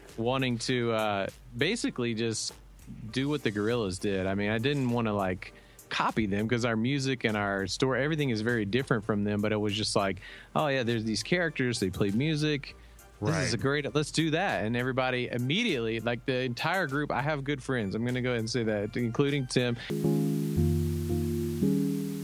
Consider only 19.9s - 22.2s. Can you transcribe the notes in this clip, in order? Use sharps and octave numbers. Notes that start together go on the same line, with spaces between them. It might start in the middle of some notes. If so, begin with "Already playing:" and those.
Already playing: D#3 G#3 C#4 F4 G#4
D#3 G#3 C#4 F4 G#4
F2 D#3 A#3 F4
F2 D#3 A#3 F4
D#3 G3 C#4 G#4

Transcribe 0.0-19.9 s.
wanting to uh, basically just do what the Gorillaz did. I mean, I didn't want to like copy them because our music and our story, everything is very different from them. But it was just like, oh yeah, there's these characters. They play music. This is a great. Let's do that. And everybody immediately, like the entire group. I have good friends. I'm going to go ahead and say that, including Tim.